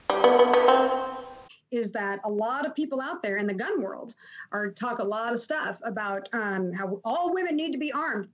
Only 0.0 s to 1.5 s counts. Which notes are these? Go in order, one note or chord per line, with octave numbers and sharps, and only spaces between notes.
G3
B3
B3
B3
C4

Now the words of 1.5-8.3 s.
is that a lot of people out there in the gun world are talk a lot of stuff about um, how all women need to be armed.